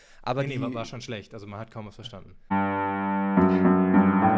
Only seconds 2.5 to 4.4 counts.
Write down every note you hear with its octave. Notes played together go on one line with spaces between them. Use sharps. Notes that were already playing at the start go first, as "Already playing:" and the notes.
Already playing: G2
F#2
F#2
G2
A2